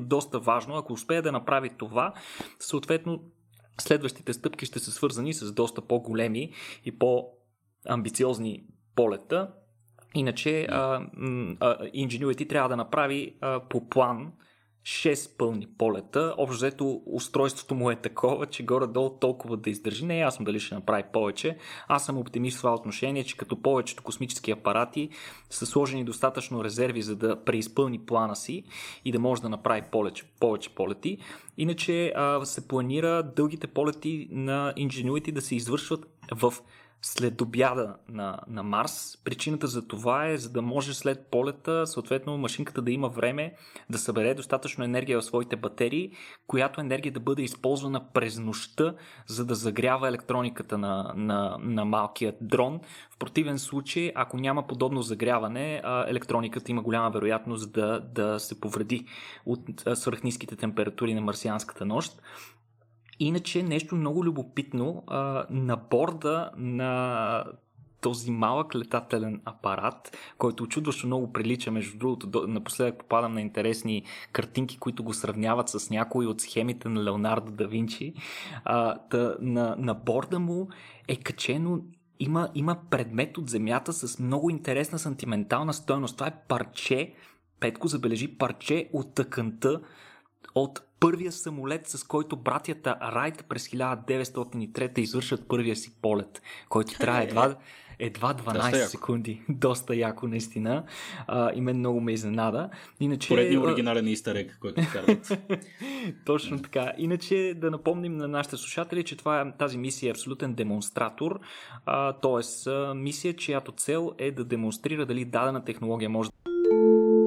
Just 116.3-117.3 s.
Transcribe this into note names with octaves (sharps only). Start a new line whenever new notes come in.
F4
A4
A3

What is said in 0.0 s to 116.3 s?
доста важно. Ако успее да направи това, съответно следващите стъпки ще са свързани с доста по-големи и по-амбициозни полета, Иначе а, а, Ingenuity трябва да направи а, по план 6 пълни полета. Общо взето устройството му е такова, че горе-долу толкова да издържи. Не е ясно дали ще направи повече. Аз съм оптимист в това отношение, че като повечето космически апарати са сложени достатъчно резерви, за да преизпълни плана си и да може да направи повече, повече полети. Иначе а, се планира дългите полети на Ingenuity да се извършват в след обяда на, на Марс. Причината за това е, за да може след полета, съответно, машинката да има време да събере достатъчно енергия в своите батерии, която енергия да бъде използвана през нощта, за да загрява електрониката на, на, на малкият дрон. В противен случай, ако няма подобно загряване, електрониката има голяма вероятност да, да се повреди от свръхниските температури на марсианската нощ. Иначе нещо много любопитно, а, на борда на този малък летателен апарат, който очудващо много прилича, между другото, напоследък попадам на интересни картинки, които го сравняват с някои от схемите на Леонардо да Винчи. А, та, на, на борда му е качено има, има предмет от земята с много интересна сантиментална стоеност. Това е парче, Петко забележи парче от тъканта от първия самолет, с който братята Райт през 1903 извършат първия си полет, който трябва едва, едва 12 Доста секунди. Доста яко, наистина. А, и мен много ме изненада. Иначе... Поредният оригинален истерек, който карат. Точно така. Иначе да напомним на нашите слушатели, че това тази мисия е абсолютен демонстратор, т.е. мисия, чиято цел е да демонстрира дали дадена технология може